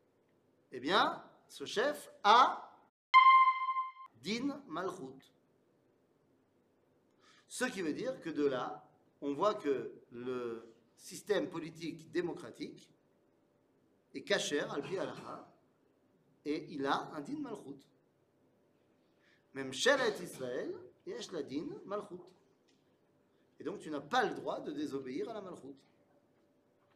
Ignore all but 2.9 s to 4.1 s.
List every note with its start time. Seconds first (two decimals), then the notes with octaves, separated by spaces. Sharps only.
3.14 C6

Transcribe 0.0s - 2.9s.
eh bien, ce chef a